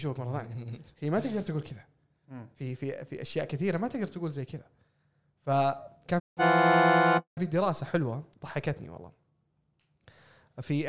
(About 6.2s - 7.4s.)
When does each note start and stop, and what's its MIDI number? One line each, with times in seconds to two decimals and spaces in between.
6.39 7.17 52
6.39 7.17 53
6.39 7.17 65
6.39 7.17 78